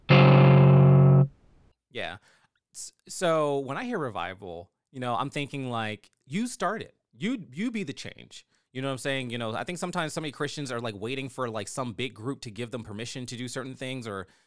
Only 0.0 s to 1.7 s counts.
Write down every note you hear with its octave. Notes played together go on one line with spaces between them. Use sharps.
C#3 F#3 C5